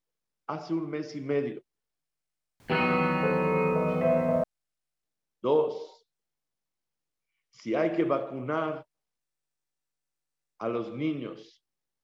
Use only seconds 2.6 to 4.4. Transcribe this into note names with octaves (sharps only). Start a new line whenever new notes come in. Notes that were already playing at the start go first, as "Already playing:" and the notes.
E2 D#3 F#3 B3 D#4 G4 B4
A4 C5
B4 D#5
C5 E5
E5
B4 D#5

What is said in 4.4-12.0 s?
dos, si hay que vacunar a los niños.